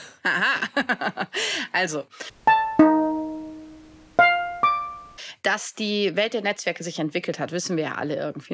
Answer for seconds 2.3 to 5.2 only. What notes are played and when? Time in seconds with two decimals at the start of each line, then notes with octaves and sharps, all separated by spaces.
2.47 A5
2.79 D#4
4.19 F5
4.63 D6